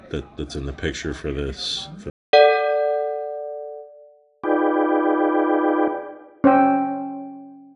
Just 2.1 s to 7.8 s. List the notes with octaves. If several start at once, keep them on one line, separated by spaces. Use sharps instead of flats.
A4 D5 F#5
D#4 F4 G#4 B4 D5 G5
C#4 C5 C#5 G5 E6